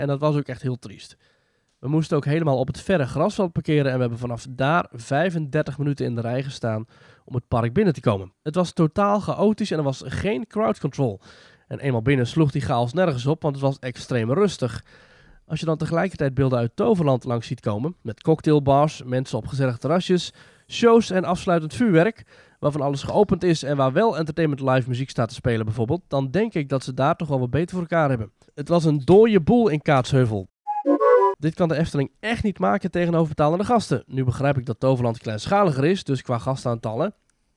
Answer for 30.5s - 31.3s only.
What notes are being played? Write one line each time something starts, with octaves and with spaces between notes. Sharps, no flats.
G#5
D4 F4 B4 C#5
A4 B4 C#5 C#6
G4 C#5 B5